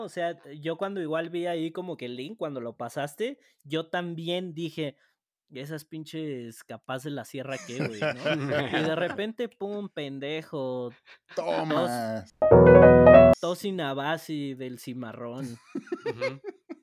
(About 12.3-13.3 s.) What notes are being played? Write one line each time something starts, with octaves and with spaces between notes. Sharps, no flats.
D#5
E2 B2 F#3 B3 A#4 C#5
B4
C#5
B4 D#5
D#5
C#5 E5